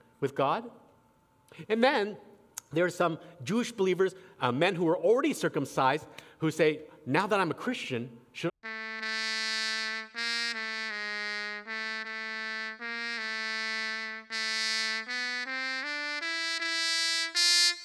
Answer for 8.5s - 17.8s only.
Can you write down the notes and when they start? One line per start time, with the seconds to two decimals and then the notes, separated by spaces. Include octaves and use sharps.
8.65 A3
9.01 A3
10.16 A#3
10.54 A3
10.91 G#3
11.67 A3
12.05 A3
12.81 A#3
13.18 A3
14.32 A3
15.08 B3
15.46 C4
15.84 D4
16.21 E4
16.60 E4
17.35 F4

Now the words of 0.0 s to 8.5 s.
with God? And then there are some Jewish believers, uh, men who were already circumcised, who say, now that I'm a Christian, should